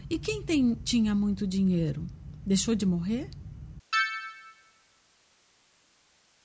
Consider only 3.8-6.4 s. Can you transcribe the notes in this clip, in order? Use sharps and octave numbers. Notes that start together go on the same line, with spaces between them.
E6 G6 A6 C#7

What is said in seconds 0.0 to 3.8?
E quem tem, tinha muito dinheiro? Deixou de morrer?